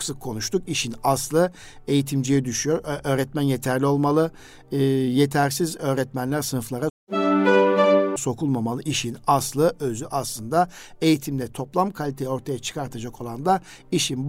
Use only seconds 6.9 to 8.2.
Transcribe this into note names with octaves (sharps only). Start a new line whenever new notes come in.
G3 D4 E5
B4
D5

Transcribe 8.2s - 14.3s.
sokulmamalı. İşin aslı, özü aslında eğitimde toplam kaliteyi ortaya çıkartacak olan da işin